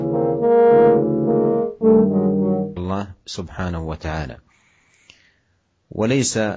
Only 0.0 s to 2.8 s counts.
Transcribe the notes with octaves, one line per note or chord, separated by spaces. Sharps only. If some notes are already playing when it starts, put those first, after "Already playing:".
Already playing: D#2 C#3 E3
A#3 C4
G#3 A#3
D2 C#3 E3
G#3 A#3
G2 D#3 G3 A3
F#3 G#3
F#3